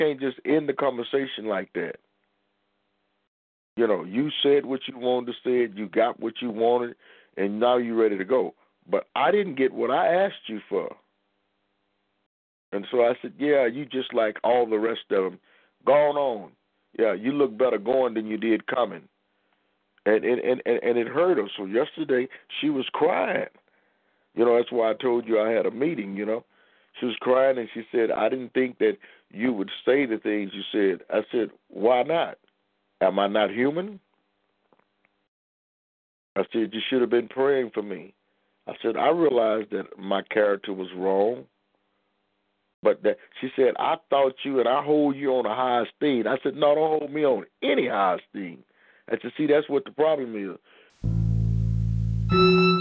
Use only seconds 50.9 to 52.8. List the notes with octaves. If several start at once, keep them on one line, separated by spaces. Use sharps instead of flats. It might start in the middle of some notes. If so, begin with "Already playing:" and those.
A1
F3 F#4 E6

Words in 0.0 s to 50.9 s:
can't just end the conversation like that. You know, you said what you wanted to say, you got what you wanted, and now you're ready to go. But I didn't get what I asked you for. And so I said, Yeah, you just like all the rest of them. Gone on. Yeah, you look better going than you did coming. And and and, and it hurt her. So yesterday she was crying. You know, that's why I told you I had a meeting, you know. She was crying and she said, I didn't think that you would say the things you said. I said, Why not? Am I not human? I said, You should have been praying for me. I said, I realized that my character was wrong. But that she said, I thought you and I hold you on a high esteem. I said, No, don't hold me on any high esteem. I said, See, that's what the problem is.